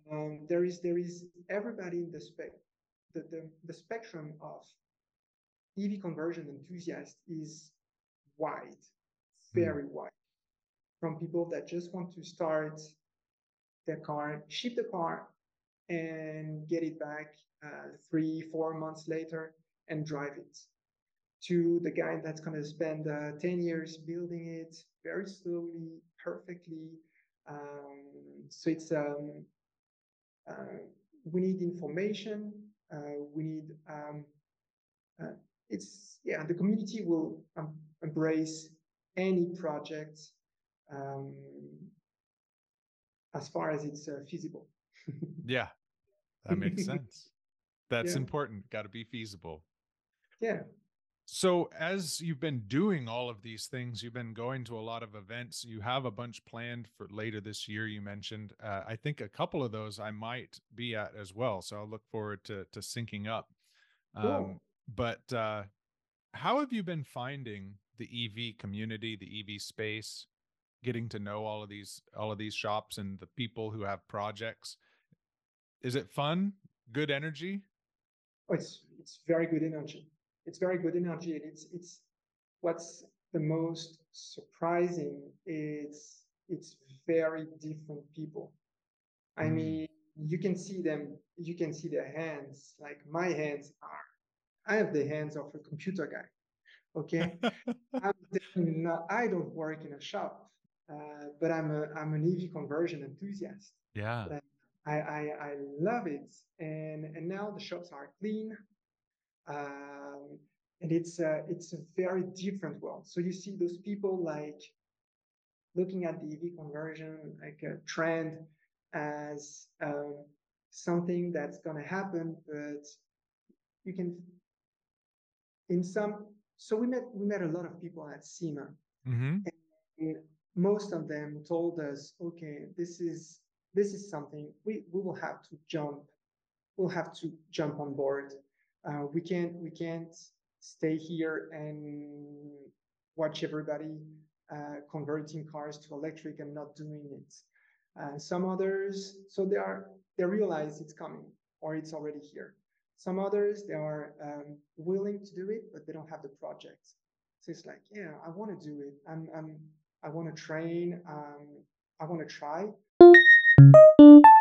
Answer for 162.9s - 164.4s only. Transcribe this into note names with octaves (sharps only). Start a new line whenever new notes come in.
F4
A#6
C#3
D#5
D4
A5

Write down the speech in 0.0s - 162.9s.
um, there is there is everybody in the spec the, the the spectrum of EV conversion enthusiasts is wide, very mm. wide. From people that just want to start their car, ship the car, and get it back uh, three, four months later and drive it, to the guy that's going to spend uh, 10 years building it very slowly, perfectly. Um, so it's um, uh, we need information. Uh, we need um, uh, it's yeah the community will um, embrace any project um, as far as it's uh, feasible. yeah, that makes sense. That's yeah. important. Got to be feasible. Yeah. So, as you've been doing all of these things, you've been going to a lot of events. You have a bunch planned for later this year. You mentioned, uh, I think a couple of those I might be at as well. So I'll look forward to to syncing up. Cool. Um, but uh, how have you been finding the EV community, the EV space, getting to know all of these all of these shops and the people who have projects? Is it fun? Good energy? Oh, it's it's very good energy. It's very good energy, and it's it's what's the most surprising is it's very different people. I mm. mean, you can see them, you can see their hands. Like my hands are I have the hands of a computer guy. Okay, I'm definitely not, i don't work in a shop, uh, but I'm a I'm an EV conversion enthusiast. Yeah, I, I I love it, and and now the shops are clean, um, and it's a it's a very different world. So you see those people like looking at the EV conversion like a trend as um, something that's going to happen, but you can in some so we met we met a lot of people at SEMA mm-hmm. and most of them told us okay this is this is something we, we will have to jump we'll have to jump on board uh, we can't we can't stay here and watch everybody uh, converting cars to electric and not doing it uh, some others so they are they realize it's coming or it's already here some others, they are um, willing to do it, but they don't have the project. So it's like, yeah, I want to do it. I'm, I'm, I want to train. Um, I want to try,